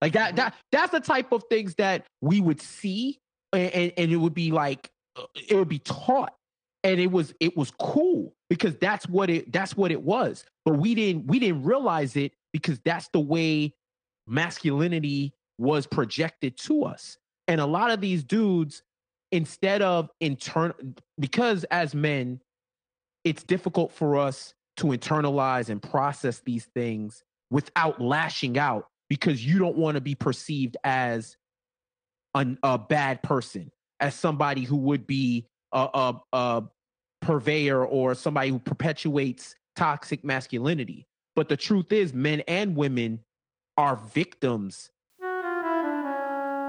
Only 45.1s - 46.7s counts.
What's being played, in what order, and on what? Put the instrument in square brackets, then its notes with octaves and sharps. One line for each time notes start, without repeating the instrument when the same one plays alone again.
[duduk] F#4
F4
E4
D4
C#4